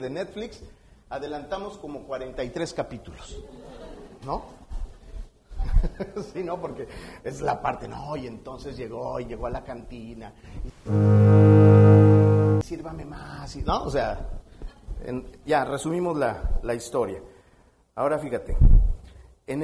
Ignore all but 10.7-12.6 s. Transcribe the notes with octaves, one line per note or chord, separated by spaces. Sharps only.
G#2 D#3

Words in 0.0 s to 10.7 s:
de Netflix, adelantamos como 43 capítulos. ¿No? sí, no, porque es la parte, no, y entonces llegó y llegó a la cantina y